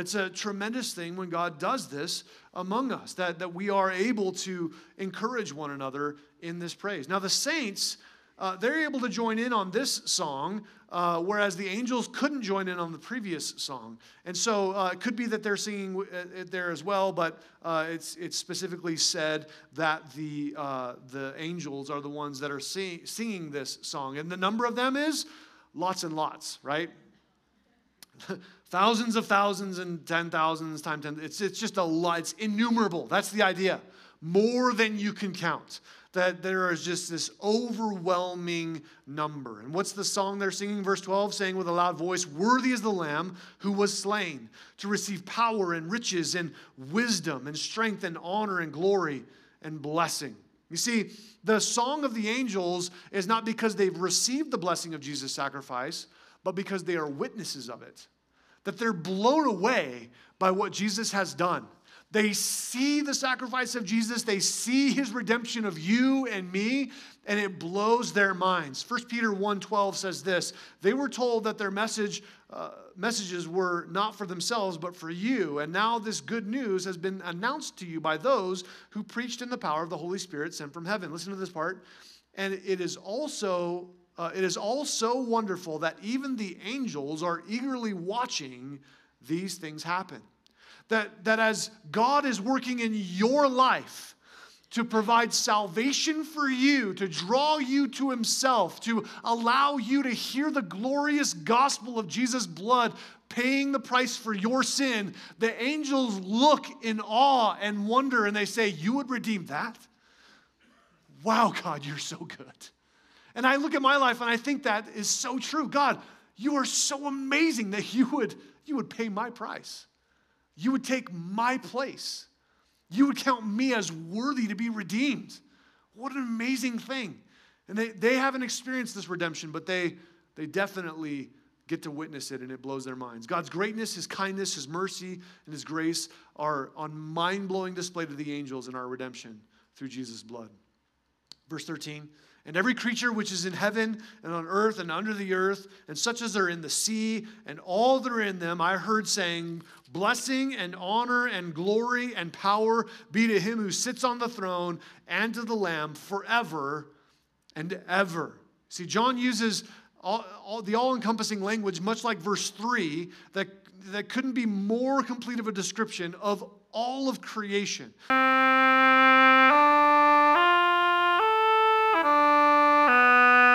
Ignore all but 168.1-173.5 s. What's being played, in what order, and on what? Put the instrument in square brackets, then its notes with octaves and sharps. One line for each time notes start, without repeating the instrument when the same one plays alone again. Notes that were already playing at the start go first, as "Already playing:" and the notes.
Already playing: [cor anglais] C4
D4
F4
A4
E4
D4
B3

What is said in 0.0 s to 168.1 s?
It's a tremendous thing when God does this among us, that, that we are able to encourage one another in this praise. Now, the saints uh, they're able to join in on this song, uh, whereas the angels couldn't join in on the previous song. And so uh, it could be that they're singing it there as well, but uh, it's, it's specifically said that the, uh, the angels are the ones that are sing, singing this song. And the number of them is lots and lots, right? thousands of thousands and ten thousands times ten. It's, it's just a lot, it's innumerable. That's the idea. More than you can count that there is just this overwhelming number. And what's the song they're singing? Verse 12, saying with a loud voice, Worthy is the Lamb who was slain to receive power and riches and wisdom and strength and honor and glory and blessing. You see, the song of the angels is not because they've received the blessing of Jesus' sacrifice, but because they are witnesses of it. That they're blown away by what Jesus has done They see the sacrifice of Jesus, they see his redemption of you and me, and it blows their minds. 1 Peter 1:12 says this, they were told that their message uh, messages were not for themselves but for you, and now this good news has been announced to you by those who preached in the power of the Holy Spirit sent from heaven. Listen to this part. And it is also uh, it is all so wonderful that even the angels are eagerly watching these things happen. That, that as God is working in your life to provide salvation for you, to draw you to Himself, to allow you to hear the glorious gospel of Jesus' blood paying the price for your sin, the angels look in awe and wonder and they say, You would redeem that? Wow, God, you're so good. And I look at my life and I think that is so true. God, you are so amazing that you would, you would pay my price. You would take my place. You would count me as worthy to be redeemed. What an amazing thing. And they, they haven't experienced this redemption, but they, they definitely get to witness it and it blows their minds. God's greatness, His kindness, His mercy, and His grace are on mind blowing display to the angels in our redemption through Jesus' blood. Verse 13 and every creature which is in heaven and on earth and under the earth, and such as are in the sea, and all that are in them, I heard saying, Blessing and honor and glory and power be to him who sits on the throne and to the Lamb forever and ever. See, John uses all, all, the all encompassing language, much like verse 3, that, that couldn't be more complete of a description of all of creation.